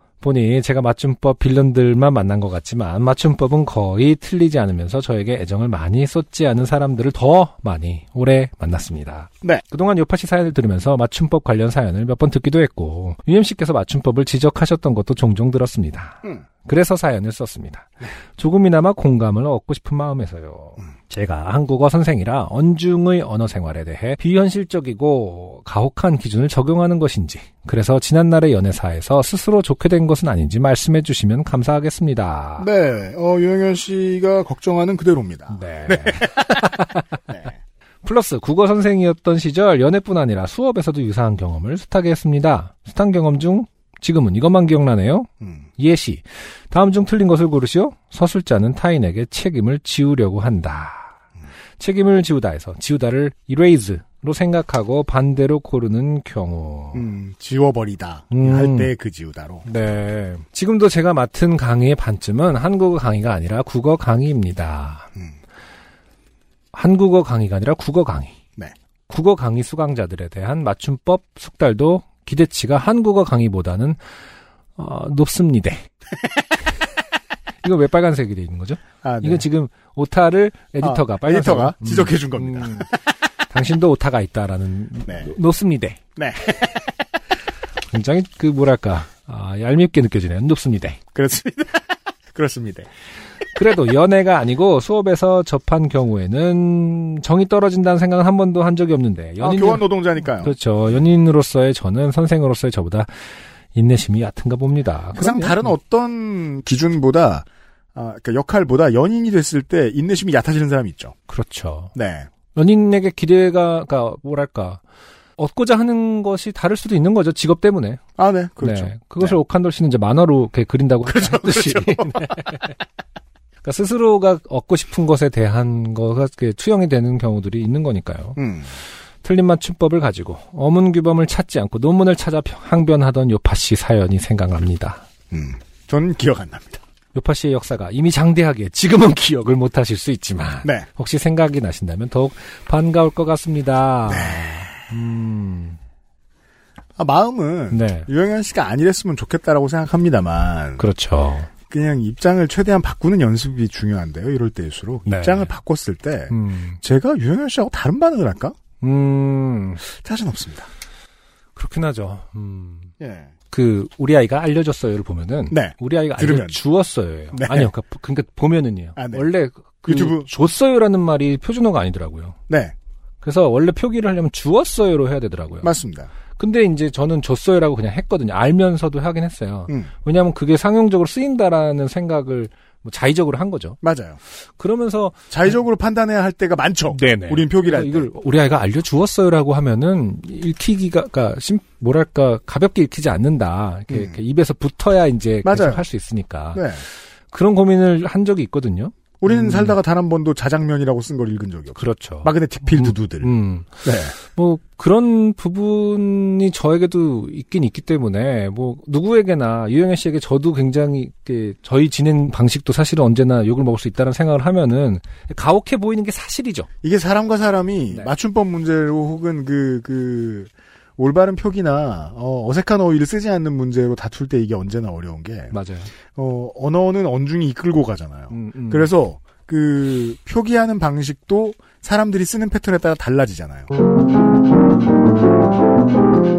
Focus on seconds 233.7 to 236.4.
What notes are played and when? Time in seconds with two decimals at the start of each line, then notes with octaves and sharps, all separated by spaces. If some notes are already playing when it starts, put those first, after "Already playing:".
Already playing: C#3
233.78 F#3 A#3
233.96 C3
234.14 E3 G#3
234.32 C3
234.50 D#3 F#3 A#3 D4
234.68 A#2
234.86 G3 A#3 D#4
235.04 A2
235.22 F3 A3 C#4 F#4
235.40 G3
235.58 C4 E4 A4
235.76 B2
235.94 G#3 B3 D#4 G4
236.12 F3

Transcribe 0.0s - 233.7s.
보니 제가 맞춤법 빌런들만 만난 것 같지만 맞춤법은 거의 틀리지 않으면서 저에게 애정을 많이 쏟지 않은 사람들을 더 많이 오래 만났습니다. 네. 그동안 요파시 사연을 들으면서 맞춤법 관련 사연을 몇 번 듣기도 했고 UMC께서 맞춤법을 지적하셨던 것도 종종 들었습니다. 음. 그래서 사연을 썼습니다. 조금이나마 공감을 얻고 싶은 마음에서요. 제가 한국어 선생이라 언중의 언어 생활에 대해 비현실적이고 가혹한 기준을 적용하는 것인지, 그래서 지난날의 연애사에서 스스로 좋게 된 것은 아닌지 말씀해 주시면 감사하겠습니다. 네, 어, 유영현 씨가 걱정하는 그대로입니다. 네. 네. 플러스 국어 선생이었던 시절 연애뿐 아니라 수업에서도 유사한 경험을 숱하게 했습니다. 숱한 경험 중 지금은 이것만 기억나네요. 음. 예시. 다음 중 틀린 것을 고르시오. 서술자는 타인에게 책임을 지우려고 한다. 책임을 지우다에서 지우다를 erase로 생각하고 반대로 고르는 경우. 음, 지워버리다. 음. 할때 그 지우다로. 네. 지금도 제가 맡은 강의의 반쯤은 한국어 강의가 아니라 국어 강의입니다. 음. 한국어 강의가 아니라 국어 강의. 네. 국어 강의 수강자들에 대한 맞춤법 숙달도 기대치가 한국어 강의보다는 어, 높습니다. 이거 왜 빨간색이 돼 있는 거죠? 아, 네. 이건 지금 오타를 에디터가 아, 빨간색 에디터가 지적해 준 겁니다. 당신도 오타가 있다라는 네. 높습니다. 네. 굉장히 그 뭐랄까 아, 얄밉게 느껴지네요. 높습니다. 그렇습니다. 그렇습니다. 그래도 연애가 아니고 수업에서 접한 경우에는 정이 떨어진다는 생각은 한 번도 한 적이 없는데 아, 연인 교환 노동자니까요. 그렇죠. 연인으로서의 저는 선생으로서의 저보다 인내심이 얕은가 봅니다. 그럼요. 다른 어떤 기준보다 아, 그러니까 역할보다 연인이 됐을 때 인내심이 얕아지는 사람이 있죠. 그렇죠. 네. 연인에게 기대가 가 뭐랄까 얻고자 하는 것이 다를 수도 있는 거죠. 직업 때문에. 아, 네. 그렇죠. 네. 그것을 오칸돌 씨는 이제 만화로 이렇게 그린다고 그렇죠, 했듯이. 네. 그러니까 스스로가 얻고 싶은 것에 대한 거가 그 투영이 되는 경우들이 있는 거니까요. 음. 틀린 맞춤법을 가지고 어문 규범을 찾지 않고 논문을 찾아 항변하던 요파 씨 사연이 생각납니다. 음. 전 기억 안 납니다. 요파 씨의 역사가 이미 장대하게 지금은 기억을 못 하실 수 있지만 네. 혹시 생각이 나신다면 더욱 반가울 것 같습니다. 네. 음, 아, 마음은 네. 유영현 씨가 아니랬으면 좋겠다라고 생각합니다만 그렇죠. 그냥 입장을 최대한 바꾸는 연습이 중요한데요. 이럴 때일수록 네. 입장을 바꿨을 때 음, 제가 유영현 씨하고 다른 반응을 할까? 음, 자신 없습니다. 그렇긴 하죠. 음. 예. 그 우리 아이가 알려줬어요를 보면은 네. 우리 아이가. 알려주었어요. 네. 아니요, 그러니까, 그러니까 보면은요. 아, 네. 원래 그 유튜브. 줬어요라는 말이 표준어가 아니더라고요. 네. 그래서 원래 표기를 하려면 주었어요로 해야 되더라고요. 맞습니다. 근데 이제 저는 줬어요라고 그냥 했거든요. 알면서도 하긴 했어요. 음. 왜냐하면 그게 상용적으로 쓰인다라는 생각을 뭐 자의적으로 한 거죠. 맞아요. 그러면서 자의적으로 판단해야 할 때가 많죠. 네네. 우린 표기를 할 때. 이걸 우리 아이가 알려주었어요라고 하면은 읽히기가 그러니까 심- 뭐랄까 가볍게 읽히지 않는다. 이렇게, 음. 이렇게 입에서 붙어야 이제 맞아요. 할수 있으니까 네. 그런 고민을 한 적이 있거든요. 우리는 음. 살다가 단 한 번도 자장면이라고 쓴 걸 읽은 적이 없어요. 그렇죠. 마그네틱 필드 두들. 음. 네. 뭐 그런 부분이 저에게도 있긴 있기 때문에 뭐 누구에게나 유영애 씨에게 저도 굉장히 이렇게 저희 진행 방식도 사실은 언제나 욕을 먹을 수 있다는 생각을 하면은 가혹해 보이는 게 사실이죠. 이게 사람과 사람이 네. 맞춤법 문제로 혹은 그, 그, 올바른 표기나, 어, 어색한 어휘를 쓰지 않는 문제로 다툴 때 이게 언제나 어려운 게, 맞아요. 어, 언어는 언중이 이끌고 가잖아요. 음, 음. 그래서, 그, 표기하는 방식도 사람들이 쓰는 패턴에 따라 달라지잖아요.